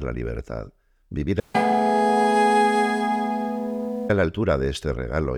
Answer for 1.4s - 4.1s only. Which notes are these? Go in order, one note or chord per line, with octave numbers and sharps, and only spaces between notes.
A3 B3 G#4 F#5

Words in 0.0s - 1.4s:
la libertad, vivir